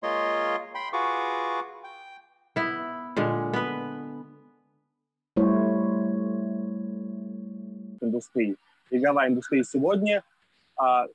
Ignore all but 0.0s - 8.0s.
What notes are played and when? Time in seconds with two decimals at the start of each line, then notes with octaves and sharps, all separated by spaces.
0.03 G#3 A#3 F4 C#5 D#5 C6
0.75 G5 B5 C6
0.93 F4 F#4 G#4 B4 C#6 D6
1.84 G5
2.56 B3 E4
3.17 A#2 D3 G#3
3.53 B3 B4
5.36 G3 A3 E4 C5 C#5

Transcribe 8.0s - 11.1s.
индустриях. Игровая индустрия сегодня а,